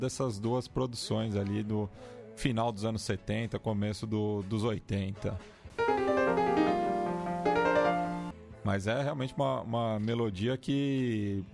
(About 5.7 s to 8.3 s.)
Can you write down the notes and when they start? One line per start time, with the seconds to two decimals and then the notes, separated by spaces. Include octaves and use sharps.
5.79 A#4
5.88 C4 G#4
5.97 G4
6.07 C4 D5
6.17 C5
6.27 F3 A#4
6.37 G#4
6.46 A#3 G4
6.57 D#4
6.67 G3 F4
6.86 G3
7.06 F3
7.26 F3
7.45 D4 G#4
7.55 A#4
7.65 D4 C5
7.75 D5
7.85 F3 F5
8.05 F3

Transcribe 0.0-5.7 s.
a essas duas produções ali do final dos anos 70, começo do, dos 80.